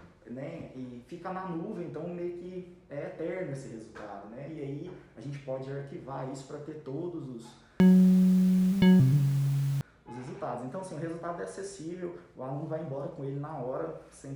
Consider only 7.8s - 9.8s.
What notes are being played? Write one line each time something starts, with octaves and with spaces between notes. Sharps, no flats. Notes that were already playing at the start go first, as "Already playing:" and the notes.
Already playing: F#3
G3
F#3
C3
D3
C#3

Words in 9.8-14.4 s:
os resultados. Então, assim, o resultado é acessível, o aluno vai embora com ele na hora, sem